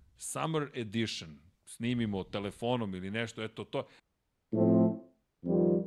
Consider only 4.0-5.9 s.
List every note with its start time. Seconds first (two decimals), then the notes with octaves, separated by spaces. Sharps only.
4.53 A2 F3 A3 C4
5.44 F2 D#3 G3 C4 F4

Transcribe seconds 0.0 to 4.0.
Summer Edition, snimimo telefonom ili nešto, eto to.